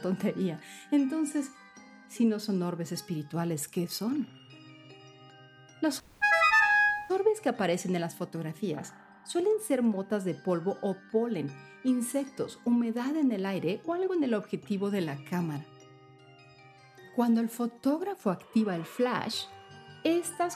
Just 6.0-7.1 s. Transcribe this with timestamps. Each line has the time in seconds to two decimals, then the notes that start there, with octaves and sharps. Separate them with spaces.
6.23 G#5
6.32 E5
6.42 D#6
6.52 A5
6.62 G#5